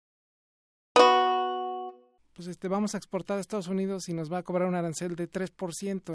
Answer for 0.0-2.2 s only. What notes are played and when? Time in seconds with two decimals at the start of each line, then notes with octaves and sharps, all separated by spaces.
0.96 B3 F#4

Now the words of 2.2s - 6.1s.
pues este, vamos a exportar a Estados Unidos y nos va a cobrar un arancel de 3%.